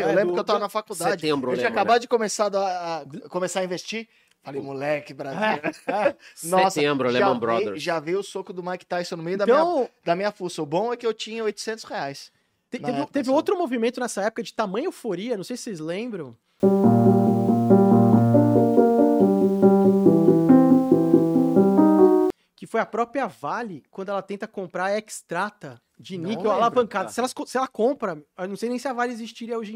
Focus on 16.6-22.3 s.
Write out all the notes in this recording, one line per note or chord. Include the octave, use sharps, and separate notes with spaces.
G3
A#2
G3
A#2
A#2
G3
A#2
A#2
D4
A#3
A#3
D4
G3
G3
G3
G3
E3
E3
C4
C4
E3
E3
C4
G3
D#4
F#4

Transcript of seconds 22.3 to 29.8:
que foi a própria Vale, quando ela tenta comprar a Extrata de Não níquel lembro, alavancada. Se, elas co- se ela compra, eu não sei nem se a Vale existiria hoje